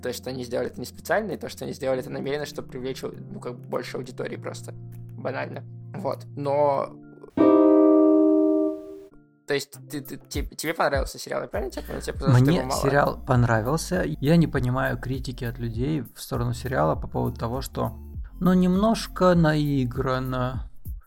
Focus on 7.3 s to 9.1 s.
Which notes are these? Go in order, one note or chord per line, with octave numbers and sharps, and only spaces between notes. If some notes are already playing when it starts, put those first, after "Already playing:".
D#4 E4 G4 C5 D#5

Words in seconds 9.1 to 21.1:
то есть ты, ты, тебе, тебе понравился сериал, я правильно тебя понял? Тебе Мне мало. сериал понравился. Я не понимаю критики от людей в сторону сериала по поводу того, что ну немножко наиграно.